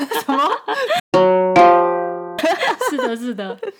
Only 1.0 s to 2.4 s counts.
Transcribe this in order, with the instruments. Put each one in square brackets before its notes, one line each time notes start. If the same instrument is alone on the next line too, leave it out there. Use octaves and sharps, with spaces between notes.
[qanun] F#3
[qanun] F3 G4 [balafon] F5